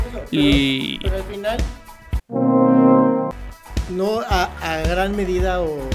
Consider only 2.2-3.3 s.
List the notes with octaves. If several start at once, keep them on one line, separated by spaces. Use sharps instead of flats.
B2 D#3 F#3 A#3 C4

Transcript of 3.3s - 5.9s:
no a, a gran medida o